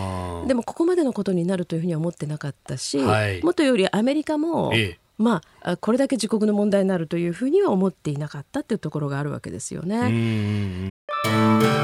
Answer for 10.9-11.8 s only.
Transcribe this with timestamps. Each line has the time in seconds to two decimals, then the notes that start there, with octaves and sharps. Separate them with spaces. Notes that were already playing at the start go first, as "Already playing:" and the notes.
11.09 D5 D6 E6
11.24 A2 E4
11.60 D3 G3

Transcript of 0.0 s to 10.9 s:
ね。でもここまでのことになるというふうには思ってなかったし、はい、もとよりアメリカも、ええ、まあ、これだけ自国の問題になるというふうには思っていなかったっていうところがあるわけですよね。